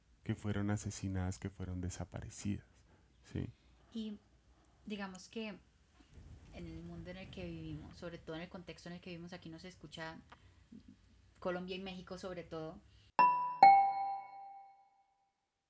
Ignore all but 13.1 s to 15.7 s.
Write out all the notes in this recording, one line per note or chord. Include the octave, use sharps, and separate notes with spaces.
B5
G5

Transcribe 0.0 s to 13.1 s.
que fueron asesinadas, que fueron desaparecidas. ¿sí? Y digamos que en el mundo en el que vivimos, sobre todo en el contexto en el que vivimos, aquí nos escucha Colombia y México sobre todo,